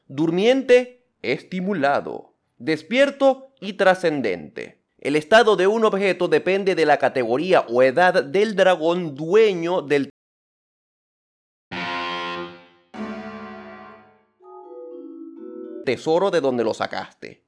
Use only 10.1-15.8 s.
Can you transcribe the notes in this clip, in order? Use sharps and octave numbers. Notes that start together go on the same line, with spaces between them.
F2 F3
D2 G#2 A3
F#4 G#4 F5 G#5 A5 D#6
D#4 F4 B4
C#4 D#4 E4
A3 A#3 C4 E4 F#4 B4
D#4 E4 F#4 G4 D5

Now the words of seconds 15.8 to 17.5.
tesoro de donde lo sacaste.